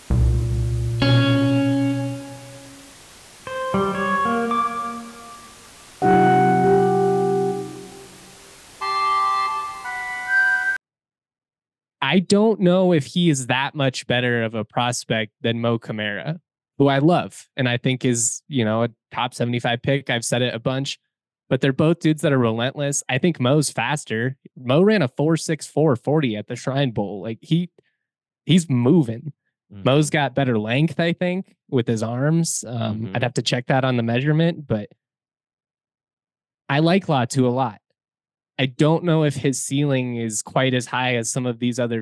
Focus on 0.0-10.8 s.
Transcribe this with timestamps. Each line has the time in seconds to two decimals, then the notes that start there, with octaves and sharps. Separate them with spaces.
0.10 C2 A#2
1.02 B2 C#4
3.47 C5
3.74 G3
3.95 C#5
4.25 A#3
4.51 D6
6.02 C3 F#3 D#4 F4 G4 F#5
6.64 G4
8.81 G4 A5 C6
9.84 F#5 B5
10.28 G6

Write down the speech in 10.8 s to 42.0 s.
I don't know if he is that much better of a prospect than Mo Kamara, who I love and I think is you know a top seventy five pick. I've said it a bunch. But they're both dudes that are relentless. I think Mo's faster. Mo ran a 4.64 40 at the Shrine Bowl. Like he he's moving. mm, Mo's got better length, I think, with his arms. Um, Mhm. I'd have to check that on the measurement, but I like Latu a lot. I don't know if his ceiling is quite as high as some of these other